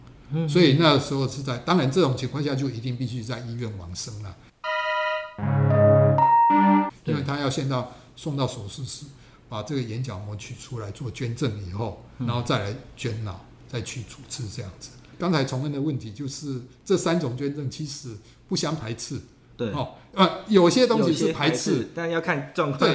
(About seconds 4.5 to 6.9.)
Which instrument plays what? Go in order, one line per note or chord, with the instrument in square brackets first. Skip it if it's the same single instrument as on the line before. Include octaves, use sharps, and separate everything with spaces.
[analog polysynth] D#5 B5 F6
G#2 C#3
[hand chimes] D#5
A#5
[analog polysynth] G3 D4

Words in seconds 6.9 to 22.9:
因为他要先到送到手术室，把这个眼角膜取出来做捐赠以后，然后再来捐脑，再去处置这样子。刚才重恩的问题就是这三种捐赠其实不相排斥。对哦，呃，有些东西是排斥，排但要看状况。